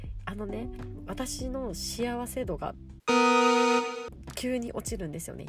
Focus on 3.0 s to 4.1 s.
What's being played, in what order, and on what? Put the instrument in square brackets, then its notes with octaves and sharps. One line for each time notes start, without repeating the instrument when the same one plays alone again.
[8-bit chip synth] B3 A#4 D#6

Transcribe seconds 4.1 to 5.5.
急に落ちるんですよね。